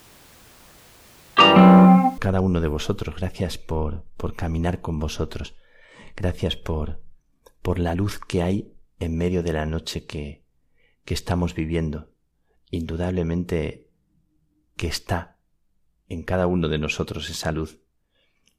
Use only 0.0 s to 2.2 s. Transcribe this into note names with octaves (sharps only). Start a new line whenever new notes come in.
F#2 E3 G3 G4 A#5
F#3 C4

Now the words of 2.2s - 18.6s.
cada uno de vosotros, gracias por, por caminar con vosotros, gracias por, por la luz que hay en medio de la noche que, que estamos viviendo, indudablemente que está en cada uno de nosotros esa luz.